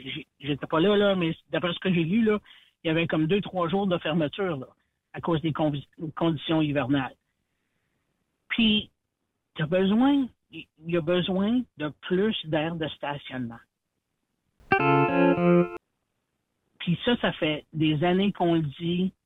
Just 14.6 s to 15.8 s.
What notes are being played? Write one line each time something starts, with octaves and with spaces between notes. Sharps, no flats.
G4
C#3 F4 A4
F3 C#4
F3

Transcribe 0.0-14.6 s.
j'étais pas là, là, mais d'après ce que j'ai lu, là, il y avait comme deux, trois jours de fermeture, là, à cause des conditions hivernales. Puis, t'as besoin, il y a besoin de plus d'air de stationnement.